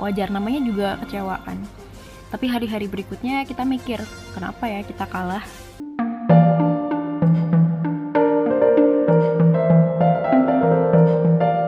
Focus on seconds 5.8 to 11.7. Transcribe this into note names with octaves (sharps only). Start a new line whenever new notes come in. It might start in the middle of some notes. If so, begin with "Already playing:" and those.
Already playing: D4
A#3
E3 D5 F5
D4
D4
E3
E3
D4
D4 A#4 D5
A#3 C5
A#4 D5
D4
E3 A#4 D5
E3
C5 E5
E3
E3 D5 F5
F5
E5 G5
C4
E5
D5 F5
E3 A#4
A4 C5
E3 A#4 D5
E3
D5 F5